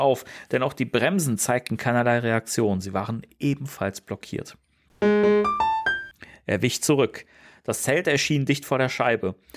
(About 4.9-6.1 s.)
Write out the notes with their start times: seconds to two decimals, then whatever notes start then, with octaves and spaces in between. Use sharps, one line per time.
5.02 G#3
5.23 G#3
5.44 D6
5.60 A5
5.86 G6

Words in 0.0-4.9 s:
auf, denn auch die Bremsen zeigten keinerlei Reaktion. Sie waren ebenfalls blockiert.